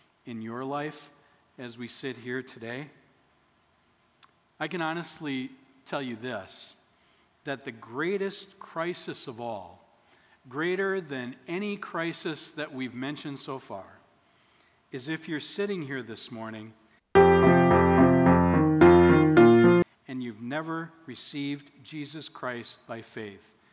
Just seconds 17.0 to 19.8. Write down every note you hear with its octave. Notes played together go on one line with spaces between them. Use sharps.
F2 G4
C3 F3
F2
C3 F3
F2
D#3
F2 F4
D#3
A#2 F4
F3